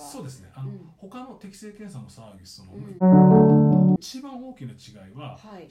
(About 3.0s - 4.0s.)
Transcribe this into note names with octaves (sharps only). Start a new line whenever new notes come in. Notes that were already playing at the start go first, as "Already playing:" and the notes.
Already playing: F#3
D3
A3
D3
F#3